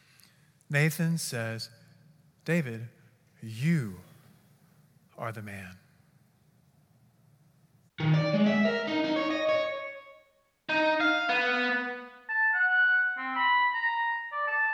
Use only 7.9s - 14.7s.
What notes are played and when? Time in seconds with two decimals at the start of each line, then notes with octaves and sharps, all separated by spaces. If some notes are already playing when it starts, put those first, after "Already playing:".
8.00 D#3
8.14 D5
8.34 G#3
8.46 E5
8.65 A#4
8.87 D#4
9.04 D#4
9.16 C#5
9.30 D#5
9.49 C#5
10.69 D#4
11.01 F5
11.29 B3
12.29 A5
12.54 F#5
13.18 C4
13.36 B5
13.74 A#5
14.32 D5
14.48 A5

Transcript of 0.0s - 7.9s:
Nathan says, David, you are the man.